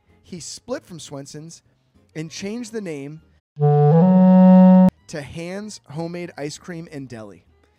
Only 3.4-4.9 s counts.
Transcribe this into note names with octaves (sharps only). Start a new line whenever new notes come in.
D3
E3
F#3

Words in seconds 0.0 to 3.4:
he split from Swenson's and changed the name